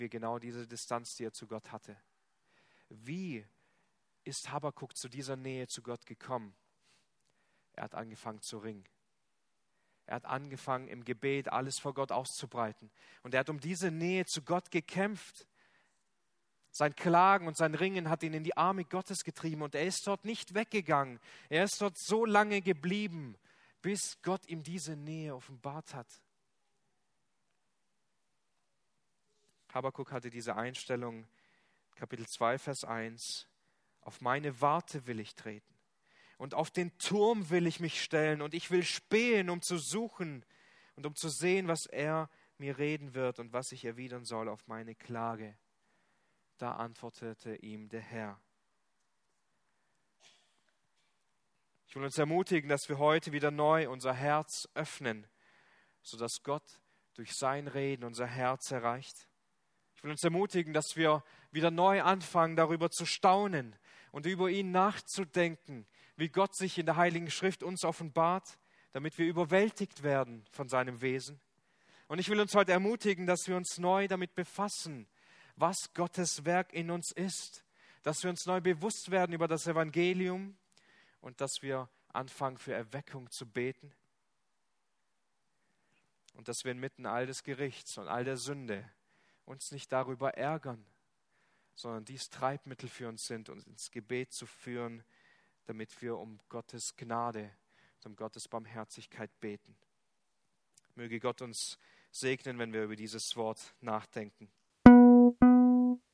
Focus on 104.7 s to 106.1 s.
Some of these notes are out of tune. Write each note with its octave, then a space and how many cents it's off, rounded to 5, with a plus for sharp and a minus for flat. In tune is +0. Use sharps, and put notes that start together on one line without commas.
B3 -25
B3 +10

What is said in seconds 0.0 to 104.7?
wir genau diese Distanz, die er zu Gott hatte. Wie ist Habakkuk zu dieser Nähe zu Gott gekommen? Er hat angefangen zu ringen. Er hat angefangen im Gebet alles vor Gott auszubreiten. Und er hat um diese Nähe zu Gott gekämpft. Sein Klagen und sein Ringen hat ihn in die Arme Gottes getrieben und er ist dort nicht weggegangen. Er ist dort so lange geblieben, bis Gott ihm diese Nähe offenbart hat. Habakuk hatte diese Einstellung, Kapitel 2, Vers 1, auf meine Warte will ich treten und auf den Turm will ich mich stellen und ich will spähen, um zu suchen und um zu sehen, was er mir reden wird und was ich erwidern soll auf meine Klage. Da antwortete ihm der Herr. Ich will uns ermutigen, dass wir heute wieder neu unser Herz öffnen, sodass Gott durch sein Reden unser Herz erreicht. Ich will uns ermutigen, dass wir wieder neu anfangen, darüber zu staunen und über ihn nachzudenken, wie Gott sich in der Heiligen Schrift uns offenbart, damit wir überwältigt werden von seinem Wesen. Und ich will uns heute ermutigen, dass wir uns neu damit befassen, was Gottes Werk in uns ist, dass wir uns neu bewusst werden über das Evangelium und dass wir anfangen für Erweckung zu beten und dass wir inmitten all des Gerichts und all der Sünde uns nicht darüber ärgern, sondern dies Treibmittel für uns sind, uns ins Gebet zu führen, damit wir um Gottes Gnade, um Gottes Barmherzigkeit beten. Möge Gott uns segnen, wenn wir über dieses Wort nachdenken.